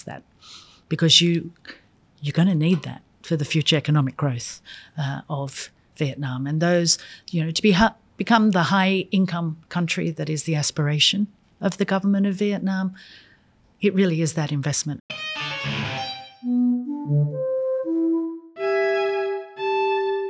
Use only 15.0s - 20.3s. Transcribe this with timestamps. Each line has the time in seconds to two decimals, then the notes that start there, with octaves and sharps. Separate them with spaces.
15.11 D#5
15.36 D4 A4
15.51 C#5
15.64 C#2 A2
15.84 C3
15.97 G5
16.43 B3
16.86 D4
17.07 D3
17.32 C5
17.85 E4
18.58 G4 E5 G#5
19.58 G4 A5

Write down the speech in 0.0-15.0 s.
that. Because you you're going to need that for the future economic growth uh, of Vietnam. And those, you know, to be ha- become the high income country that is the aspiration of the government of Vietnam, it really is that investment